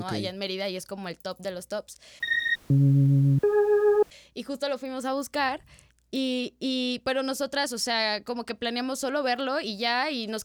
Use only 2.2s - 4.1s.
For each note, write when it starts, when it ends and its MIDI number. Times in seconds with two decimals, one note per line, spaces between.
2.23 2.55 94
2.70 3.38 49
3.43 4.02 68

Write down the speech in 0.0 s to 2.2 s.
Ok. Allá en Mérida y es como el top de los tops.